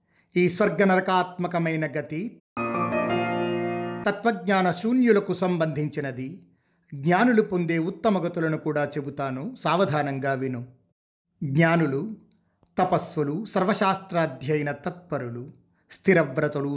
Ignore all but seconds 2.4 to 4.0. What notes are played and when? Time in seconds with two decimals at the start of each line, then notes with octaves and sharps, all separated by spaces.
2.57 A#2 D#6
2.74 F3 D6
2.91 A#2 D#5
3.09 F3 F5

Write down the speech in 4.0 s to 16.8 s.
తత్వజ్ఞాన శూన్యులకు సంబంధించినది. జ్ఞానులు పొందే ఉత్తమ గతులను కూడా చెబుతాను. సావధానంగా విను. జ్ఞానులు తపస్సులు సర్వశాస్త్రాధ్యయన తత్పరులు స్థిరవ్రతులు